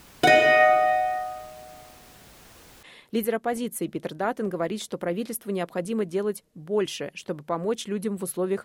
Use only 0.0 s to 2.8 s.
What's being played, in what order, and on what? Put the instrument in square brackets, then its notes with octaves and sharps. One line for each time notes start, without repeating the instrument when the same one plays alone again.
[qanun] D#5 F#5